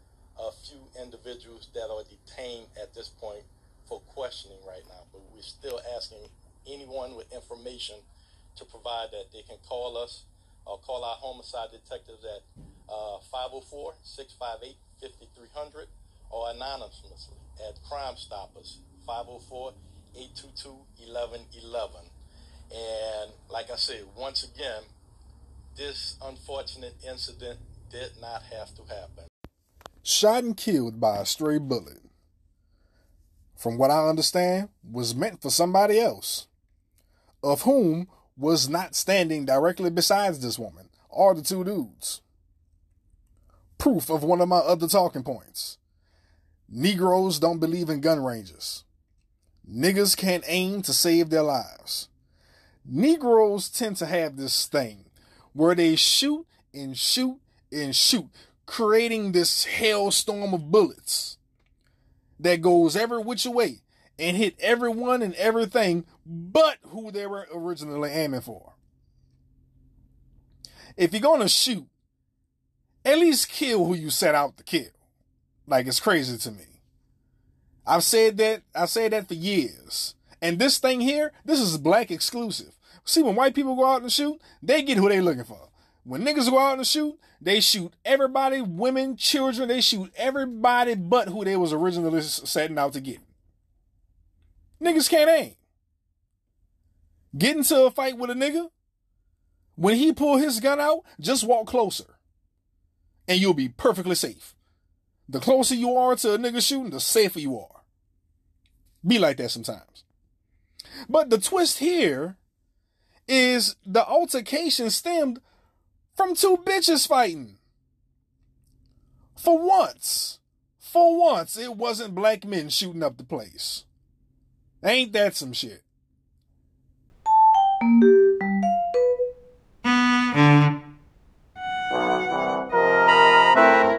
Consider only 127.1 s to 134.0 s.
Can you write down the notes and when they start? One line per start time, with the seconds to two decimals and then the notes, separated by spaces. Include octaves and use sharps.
127.26 A5
127.55 G5
127.81 A#3
128.02 G4
128.41 G3
128.63 F5
128.94 B4
129.85 B3
130.34 D3
131.59 F#5
131.92 B1
132.30 C2 E3
132.73 C3 F3 A#4 D#5
133.07 A#5 B5
133.56 G#1 A3 C4 E4 A#4 B4 E5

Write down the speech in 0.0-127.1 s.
a few individuals that are detained at this point for questioning right now. But we're still asking anyone with information to provide that they can call us or call our homicide detectives at Uh, 504 658 5300 or anonymously at Crime Stoppers 504 822 1111. And like I said, once again, this unfortunate incident did not have to happen. Shot and killed by a stray bullet. From what I understand, was meant for somebody else, of whom was not standing directly beside this woman or the two dudes proof of one of my other talking points. Negroes don't believe in gun ranges. Niggas can't aim to save their lives. Negroes tend to have this thing where they shoot and shoot and shoot creating this hailstorm of bullets that goes every which way and hit everyone and everything but who they were originally aiming for. If you're going to shoot, at least kill who you set out to kill. Like it's crazy to me. I've said that, I've said that for years. And this thing here, this is black exclusive. See, when white people go out and shoot, they get who they looking for. When niggas go out and shoot, they shoot everybody, women, children, they shoot everybody but who they was originally setting out to get. Niggas can't aim. Get into a fight with a nigga, when he pull his gun out, just walk closer. And you'll be perfectly safe. The closer you are to a nigga shooting, the safer you are. Be like that sometimes. But the twist here is the altercation stemmed from two bitches fighting. For once, for once, it wasn't black men shooting up the place. Ain't that some shit?